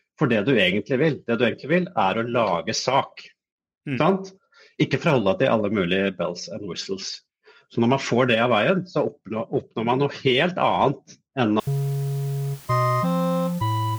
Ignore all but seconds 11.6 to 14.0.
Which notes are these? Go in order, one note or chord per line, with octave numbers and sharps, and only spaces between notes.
C#3
B2 D#5 C6
F3 C4
A2 B5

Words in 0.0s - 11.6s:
for det du egentlig vil. Det du egentlig vil, er å lage sak. Mm. Ikke forholde deg til alle mulige bells and whistles. Så når man får det av veien, så oppnår, oppnår man noe helt annet enn